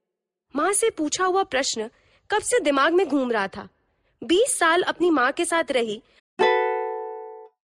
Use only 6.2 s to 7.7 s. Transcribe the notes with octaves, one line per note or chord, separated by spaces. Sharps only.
F#4 A4 B4